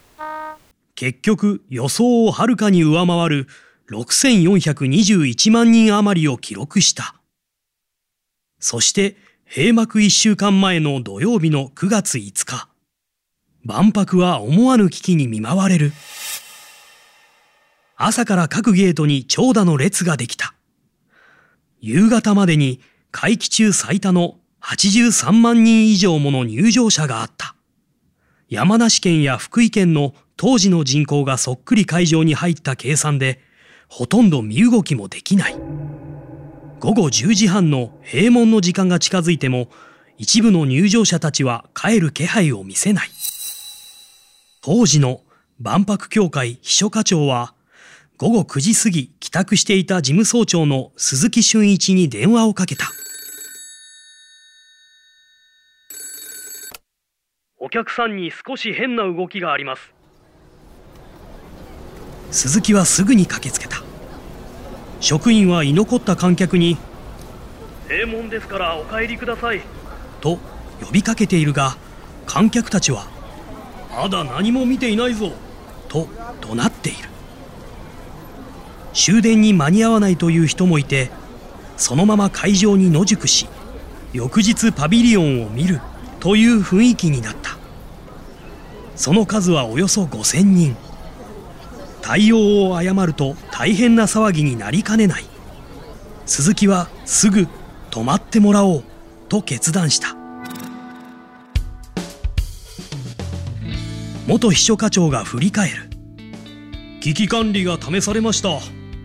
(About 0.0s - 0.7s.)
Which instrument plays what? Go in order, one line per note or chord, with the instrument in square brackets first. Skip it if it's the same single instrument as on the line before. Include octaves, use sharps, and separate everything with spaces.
[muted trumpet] D#4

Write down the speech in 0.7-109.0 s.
結局予想をはるかに上回る 6421万人余りを記録した。そして閉幕1週間前の土曜日の9月5日、万博は思わぬ危機に見舞われる。朝から各ゲートに長蛇の列ができた。夕方までに会期中最多の83万人以上もの入場者があった。山梨県や福井県の当時の人口がそっくり会場に入った計算で、ほとんど身動きもできない。午後10時半の閉門の時間が近づいても、一部の入場者たちは帰る気配を見せない。当時の万博協会秘書課長は、午後9時過ぎ帰宅していた事務総長の鈴木俊一に電話をかけた。お客さんに少し変な動きがあります。鈴木はすぐに駆けつけた。職員は居残った観客に「閉門ですからお帰りください」と呼びかけているが観客たちは「まだ何も見ていないぞ」と怒鳴っている。終電に間に合わないという人もいてそのまま会場に野宿し翌日パビリオンを見るという雰囲気になった その数はおよそ5000人。対応を誤ると大変な騒ぎになりかねない。鈴木はすぐ止まってもらおうと決断した。元秘書課長が振り返る。危機管理が試されました。